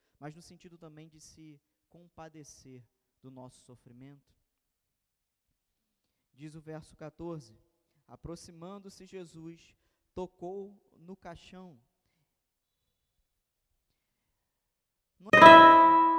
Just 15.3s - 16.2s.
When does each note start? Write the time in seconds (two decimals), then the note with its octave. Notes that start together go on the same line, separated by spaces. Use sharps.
15.33 D#5
15.37 C5
15.41 E4
15.46 E5